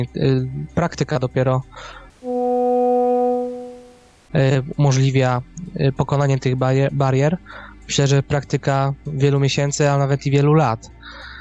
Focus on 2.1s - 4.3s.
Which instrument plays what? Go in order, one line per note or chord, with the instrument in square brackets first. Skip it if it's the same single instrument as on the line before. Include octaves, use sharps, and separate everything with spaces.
[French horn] B3